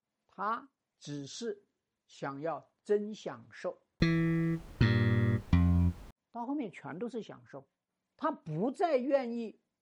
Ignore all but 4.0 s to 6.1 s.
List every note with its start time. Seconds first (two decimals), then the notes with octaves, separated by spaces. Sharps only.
4.02 E3
4.81 G2 A#2
5.53 F2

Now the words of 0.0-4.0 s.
他只是想要真享受，